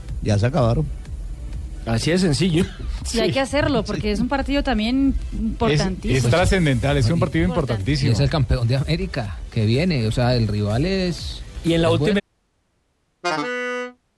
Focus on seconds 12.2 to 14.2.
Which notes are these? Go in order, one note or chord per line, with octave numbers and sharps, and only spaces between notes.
F3
D#3
D3
B3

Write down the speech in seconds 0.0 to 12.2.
ya se acabaron. Así de sencillo. Y hay que hacerlo porque es un partido también importantísimo. Es trascendental, es un partido Y importantísimo. es el campeón de América que viene, o sea, el rival es... Y en la es última bueno.